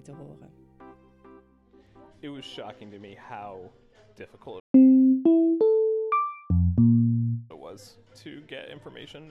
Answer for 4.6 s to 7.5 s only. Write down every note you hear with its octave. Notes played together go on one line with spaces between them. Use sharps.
C4
E4
A4
D6
F2
A#2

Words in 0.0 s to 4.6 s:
te horen. it was shocking to me how difficult